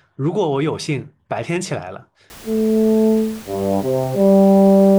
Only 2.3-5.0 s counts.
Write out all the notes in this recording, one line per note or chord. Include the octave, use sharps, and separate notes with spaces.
A3
G2
C3
G3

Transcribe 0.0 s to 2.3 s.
如果我有幸白天起来了，